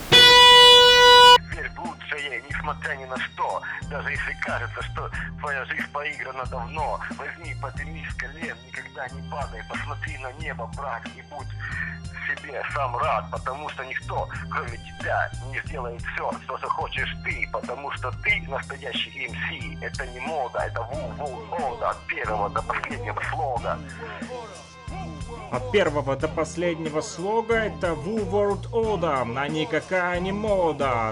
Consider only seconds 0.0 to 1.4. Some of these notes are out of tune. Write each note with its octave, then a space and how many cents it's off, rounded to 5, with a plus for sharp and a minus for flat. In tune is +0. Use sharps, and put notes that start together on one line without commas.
B4 -10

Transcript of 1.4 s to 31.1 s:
верь в лучшее, несмотря ни на что. Даже если кажется, что твоя жизнь поиграна давно. Возьми, поднимись с колен, никогда не падай. Посмотри на небо, брат, и будь себе сам рад Потому что никто, кроме тебя, не сделает все, что захочешь ты Потому что ты настоящий МС Это не мода, это ву-ву-ода От первого до последнего слога От первого до последнего слога это Woo World Order, а никакая не мода.